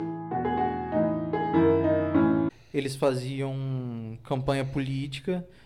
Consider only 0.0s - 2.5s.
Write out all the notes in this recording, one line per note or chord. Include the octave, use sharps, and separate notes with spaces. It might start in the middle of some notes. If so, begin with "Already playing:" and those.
Already playing: A2 E3 G#4
E2 B2 F#4
G#4
F#4
A2 E3 D#4
G#4
F#2 D#3 E4
D#4
A2 E3 C#4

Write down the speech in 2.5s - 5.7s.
eles faziam campanha política,